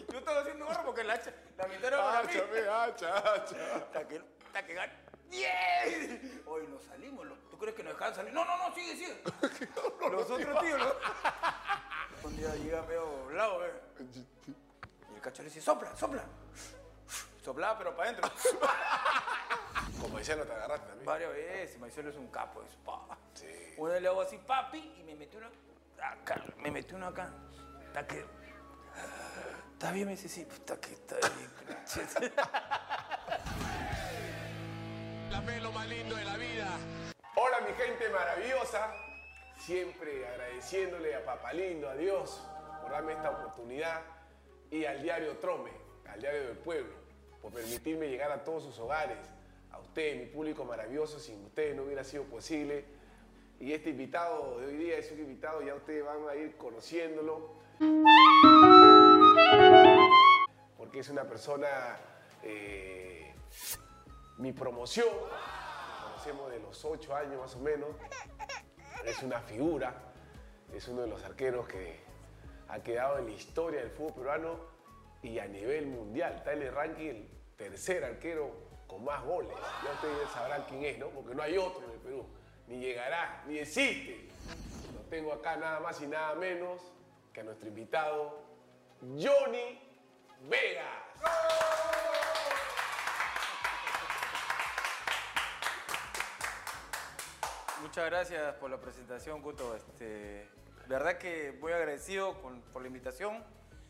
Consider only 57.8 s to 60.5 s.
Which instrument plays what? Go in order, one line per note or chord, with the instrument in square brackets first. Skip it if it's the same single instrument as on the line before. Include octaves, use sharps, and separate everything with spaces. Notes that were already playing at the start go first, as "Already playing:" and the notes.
Already playing: [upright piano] D#4
[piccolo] A5
C6
D#6
C#6
[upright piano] D#4 [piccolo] E6
[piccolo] D#6
[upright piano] F#4
[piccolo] E6
[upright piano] G#4
[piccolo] D#6
E5
F#5
[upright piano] G#4
[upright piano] F#4 [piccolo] F#5
[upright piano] E4 [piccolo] F#5
[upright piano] E4 [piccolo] A5
[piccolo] C6
C6
C#6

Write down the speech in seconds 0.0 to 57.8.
Yo estaba haciendo gorro porque la hacha, la mitad era para mí. Hacha, hacha, hacha. Hasta que, ¡Bien! Hoy nos salimos. ¿Tú crees que nos dejaban salir? No, no, no, sigue, sigue. Los otros tíos, ¿no? Un día llega medio blado, ¿eh? Y el cacho le dice, sopla, sopla. Soplaba, pero para adentro. Como decía, no te agarraste también. Varias veces, Maicelo es un capo, eso, pa. Sí. Una vez le hago así, papi, y me metió una acá, me metió una acá. Está que... ¿Está bien? Me dice, sí, puta que está bien. Es lo más lindo de la vida. Hola mi gente maravillosa. Siempre agradeciéndole a Papalindo, a Dios, por darme esta oportunidad y al diario Trome, al diario del pueblo, por permitirme llegar a todos sus hogares. A ustedes, mi público maravilloso, sin ustedes no hubiera sido posible. Y este invitado de hoy día es un invitado, ya ustedes van a ir conociéndolo,